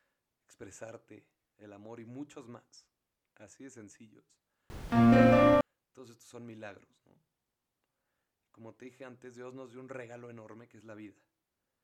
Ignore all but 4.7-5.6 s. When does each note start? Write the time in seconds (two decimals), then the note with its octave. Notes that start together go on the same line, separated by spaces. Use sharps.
4.91 A#2 A#3
5.12 C4
5.32 D4